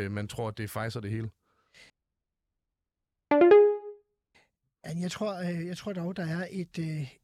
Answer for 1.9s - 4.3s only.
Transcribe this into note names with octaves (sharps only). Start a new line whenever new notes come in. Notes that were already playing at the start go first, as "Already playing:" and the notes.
D4
F4
G#4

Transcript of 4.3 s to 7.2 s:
Jeg tror, øh, jeg tror dog, der er et, øh,